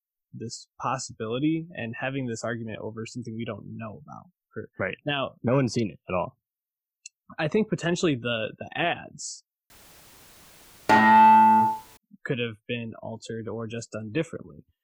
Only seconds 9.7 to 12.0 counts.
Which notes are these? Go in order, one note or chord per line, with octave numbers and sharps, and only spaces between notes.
A2